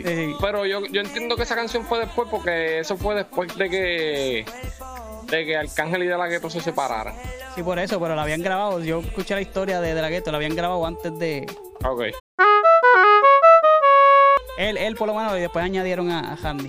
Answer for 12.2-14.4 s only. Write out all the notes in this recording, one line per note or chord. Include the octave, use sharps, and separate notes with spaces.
F#4
G#4
E5
B4
F#4
G#4
C#5
E5
D#5
C#5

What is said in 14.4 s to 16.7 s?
Él, él por lo menos, y después añadieron a, a Handy.